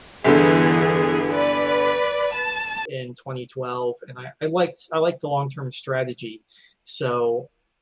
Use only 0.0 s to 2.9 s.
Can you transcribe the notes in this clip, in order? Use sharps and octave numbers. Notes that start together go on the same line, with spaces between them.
G1 D3 E3 B3 G#4
B4 D5
A5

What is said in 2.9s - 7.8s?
in 2012, and I, I liked I liked the long term strategy. So